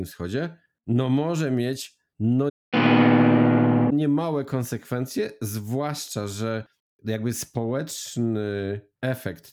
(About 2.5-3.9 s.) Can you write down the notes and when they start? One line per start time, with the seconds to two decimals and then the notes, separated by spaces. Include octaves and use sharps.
2.74 A#2 D#3 B3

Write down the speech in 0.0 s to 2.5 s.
Wschodzie, no może mieć no